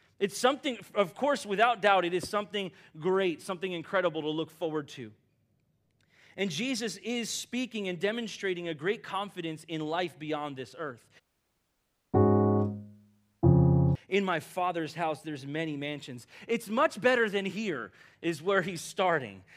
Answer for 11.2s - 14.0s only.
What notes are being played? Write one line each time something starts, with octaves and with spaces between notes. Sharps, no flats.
G#2 G#3 C#4 F#4
F2 C#3 F3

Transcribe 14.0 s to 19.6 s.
In my Father's house, there's many mansions. It's much better than here, is where he's starting.